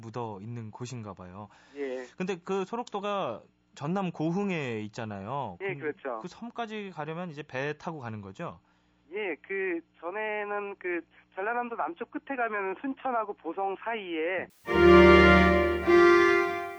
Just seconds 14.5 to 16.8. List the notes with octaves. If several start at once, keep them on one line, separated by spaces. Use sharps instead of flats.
D#2 F#3 F4 G4 A#4 D5
F4 G4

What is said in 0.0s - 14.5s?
묻어 있는 곳인가 봐요. 예, 근데 그 소록도가 전남 고흥에 있잖아요. 예, 그- 그렇죠. 그 섬까지 가려면 이제 배 타고 가는 거죠? 예, 그 전에는 그 전라남도 남쪽 끝에 가면 순천하고 보성 사이에